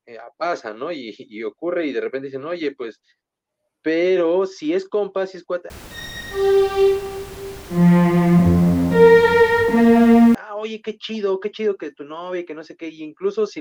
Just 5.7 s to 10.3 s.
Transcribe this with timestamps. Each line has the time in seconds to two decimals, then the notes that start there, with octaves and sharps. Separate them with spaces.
5.89 A#6
6.29 G4
7.71 F3
8.41 F2
8.93 A#4
9.70 A#3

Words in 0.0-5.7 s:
eh, pasa, ¿no? Y, ocurre y de repente dicen, oye, pues pero si es compa, si es cuate,